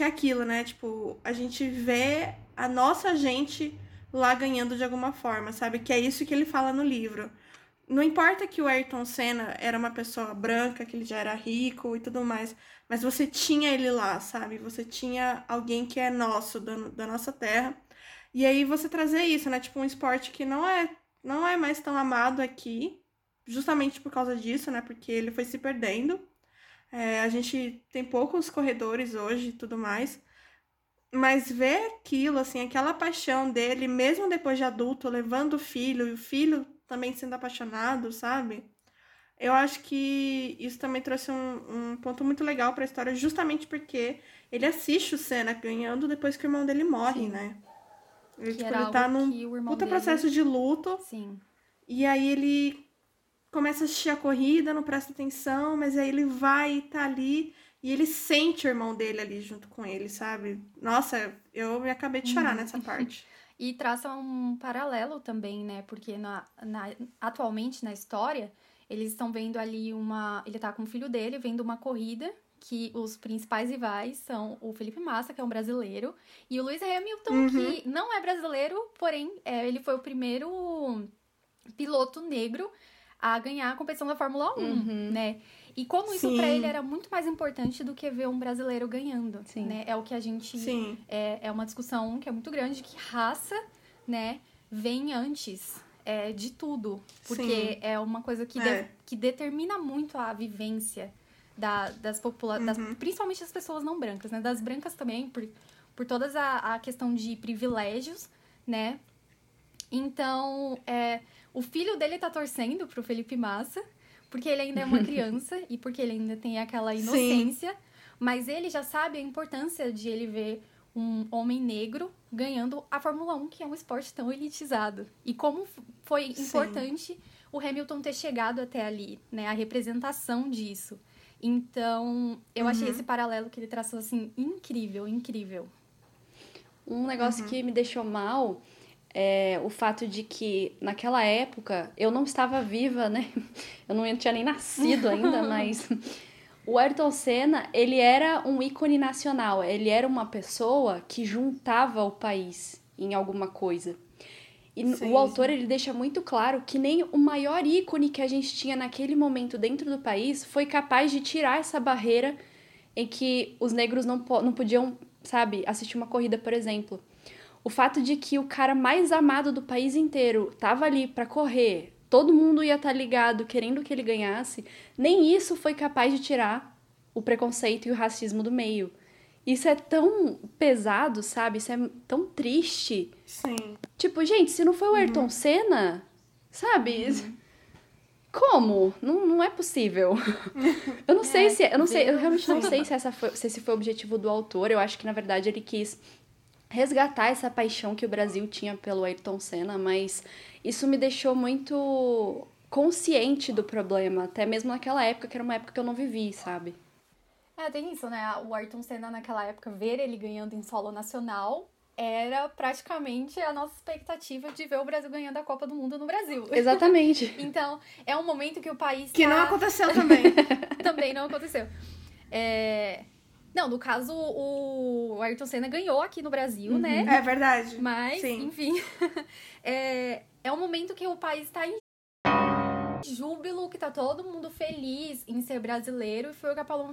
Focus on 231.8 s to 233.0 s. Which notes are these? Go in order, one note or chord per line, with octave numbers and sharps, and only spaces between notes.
C#2 G2 F#4 D#5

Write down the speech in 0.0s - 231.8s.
que é aquilo, né? Tipo, a gente vê a nossa gente lá ganhando de alguma forma, sabe? Que é isso que ele fala no livro. Não importa que o Ayrton Senna era uma pessoa branca, que ele já era rico e tudo mais, mas você tinha ele lá, sabe? Você tinha alguém que é nosso, da, da nossa terra, e aí você trazer isso, né? Tipo, um esporte que não é, não é mais tão amado aqui, justamente por causa disso, né? Porque ele foi se perdendo. É, a gente tem poucos corredores hoje e tudo mais. Mas ver aquilo, assim, aquela paixão dele, mesmo depois de adulto, levando o filho, e o filho também sendo apaixonado, sabe? Eu acho que isso também trouxe um, um ponto muito legal para a história, justamente porque ele assiste o Senna ganhando depois que o irmão dele morre, Sim. né? Ele, tipo, ele tá num puta dele... processo de luto. Sim. E aí ele começa a assistir a corrida, não presta atenção, mas aí ele vai e tá ali. E ele sente o irmão dele ali junto com ele, sabe? Nossa, eu me acabei de chorar uhum. nessa parte. e traça um paralelo também, né? Porque na, na, atualmente na história, eles estão vendo ali uma. Ele tá com o filho dele, vendo uma corrida que os principais rivais são o Felipe Massa, que é um brasileiro, e o Lewis Hamilton, uhum. que não é brasileiro, porém é, ele foi o primeiro piloto negro a ganhar a competição da Fórmula 1, uhum. né? E como isso para ele era muito mais importante do que ver um brasileiro ganhando, Sim. né? É o que a gente é, é uma discussão que é muito grande que raça, né, vem antes é, de tudo, porque Sim. é uma coisa que, É. de- que determina muito a vivência da, das populações, Uhum. principalmente das pessoas não brancas, né? Das brancas também, por, por toda a, a questão de privilégios, né? Então, é, o filho dele tá torcendo pro Felipe Massa, porque ele ainda é uma criança e porque ele ainda tem aquela Sim. inocência, mas ele já sabe a importância de ele ver um homem negro ganhando a Fórmula 1, que é um esporte tão elitizado. E como foi Sim. importante o Hamilton ter chegado até ali, né? A representação disso. Então, eu achei Uhum. esse paralelo que ele traçou, assim, incrível, incrível. Um negócio Uhum. que me deixou mal é o fato de que naquela época eu não estava viva, né? Eu não tinha nem nascido ainda, mas o Ayrton Senna, ele era um ícone nacional, ele era uma pessoa que juntava o país em alguma coisa. E Sim, o autor sim. ele deixa muito claro que nem o maior ícone que a gente tinha naquele momento dentro do país foi capaz de tirar essa barreira em que os negros não, não podiam, sabe, assistir uma corrida, por exemplo. O fato de que o cara mais amado do país inteiro tava ali pra correr, todo mundo ia estar ligado querendo que ele ganhasse, nem isso foi capaz de tirar o preconceito e o racismo do meio. Isso é tão pesado, sabe? Isso é tão triste. Sim. Tipo, gente, se não foi o Ayrton Uhum. Senna, sabe? Como? Não, não é possível. Eu não sei É, se. Eu não sei, eu realmente não sei se, essa foi, se esse foi o objetivo do autor. Eu acho que, na verdade, ele quis resgatar essa paixão que o Brasil tinha pelo Ayrton Senna, mas isso me deixou muito consciente do problema, até mesmo naquela época, que era uma época que eu não vivi, sabe? É, tem isso, né? O Ayrton Senna, naquela época, ver ele ganhando em solo nacional era praticamente a nossa expectativa de ver o Brasil ganhando a Copa do Mundo no Brasil. Exatamente. Então, é um momento que o país Que tá- não aconteceu também. também não aconteceu. É... Não, no caso, o Ayrton Senna ganhou aqui no Brasil, né? é verdade. Mas, Sim. enfim, é, é um momento que o país está em